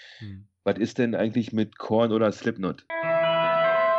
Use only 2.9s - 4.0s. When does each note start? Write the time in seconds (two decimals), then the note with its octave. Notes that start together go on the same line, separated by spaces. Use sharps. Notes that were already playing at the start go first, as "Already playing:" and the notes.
Already playing: E4
3.02 E3 E5
3.23 B4
3.44 B3
3.64 C5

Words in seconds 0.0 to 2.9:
Hm. Was ist denn eigentlich mit Korn oder Slipknot?